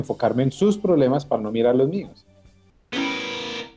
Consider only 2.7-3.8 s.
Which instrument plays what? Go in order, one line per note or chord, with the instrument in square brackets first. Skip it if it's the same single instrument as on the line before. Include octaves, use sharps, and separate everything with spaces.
[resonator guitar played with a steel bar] G3 C#4 B4 [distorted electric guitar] B3 A#4 [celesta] E4 G7